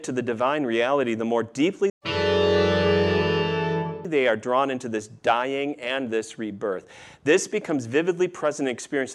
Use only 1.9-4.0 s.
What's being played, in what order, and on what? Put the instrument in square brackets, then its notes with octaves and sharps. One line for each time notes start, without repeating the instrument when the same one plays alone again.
[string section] F#2 G#3 D5 [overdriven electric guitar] E3 [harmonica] A4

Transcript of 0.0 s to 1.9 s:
to the divine reality, the more deeply